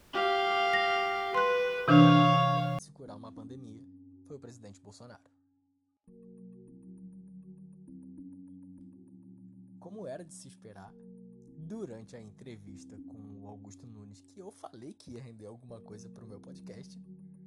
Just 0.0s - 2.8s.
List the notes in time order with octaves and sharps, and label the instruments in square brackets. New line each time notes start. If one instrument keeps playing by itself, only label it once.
[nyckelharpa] G4 F5
[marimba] A#6
[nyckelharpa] B4 [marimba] C6 F#6
[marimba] C3 E3 D4 [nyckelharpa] C#5 F5